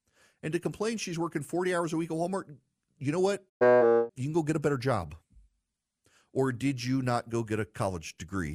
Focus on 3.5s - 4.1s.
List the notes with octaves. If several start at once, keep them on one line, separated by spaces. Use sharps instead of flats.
B2
A#2